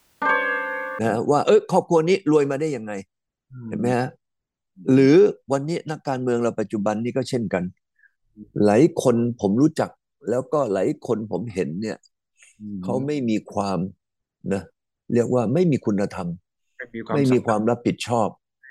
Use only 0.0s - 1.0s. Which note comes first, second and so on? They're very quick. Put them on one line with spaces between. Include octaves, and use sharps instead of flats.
D4 C5 C#5